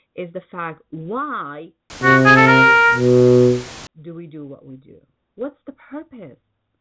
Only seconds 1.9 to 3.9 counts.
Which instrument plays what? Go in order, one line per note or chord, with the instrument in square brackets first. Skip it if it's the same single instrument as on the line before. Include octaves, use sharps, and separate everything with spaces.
[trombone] C3 [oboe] F#4
[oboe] G#4
A4
A#4
[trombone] B2